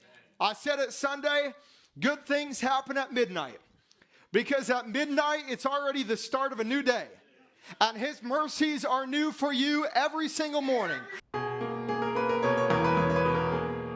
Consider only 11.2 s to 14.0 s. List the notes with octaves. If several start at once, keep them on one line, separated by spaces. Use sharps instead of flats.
B2 G#4
A#3
A#3 G#4
A#4
A#3 B4
A#4
B2 C#5
C#5
E2 A#4
B4
E2 C#5
C#5
B4
B2
A#4
A#3 G#4